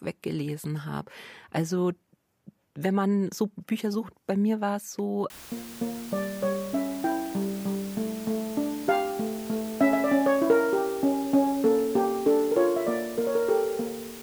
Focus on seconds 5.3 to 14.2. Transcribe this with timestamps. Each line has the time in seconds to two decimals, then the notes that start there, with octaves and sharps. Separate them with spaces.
5.52 A#3
5.81 A#3
6.12 G3 D5
6.43 G3 C#5
6.73 C#4 E5
7.04 E4 G5
7.35 G3
7.65 G3
7.97 A3
8.27 A3
8.57 D4
8.88 G4 F5
9.19 A3
9.50 A3
9.81 C#4 E5
9.93 E5
10.04 D5
10.11 C#4
10.26 C#5
10.42 E4
10.50 A#4
10.73 G4
11.03 C#4
11.33 C#4
11.64 A#3 A4
11.95 A#3 G4
12.26 D4 A4
12.51 A#4
12.56 F4 C#5
12.76 E5
12.87 A#3 D5
13.18 A#3 A#4
13.27 C#5
13.35 A#4
13.48 G4 A4
13.79 A#3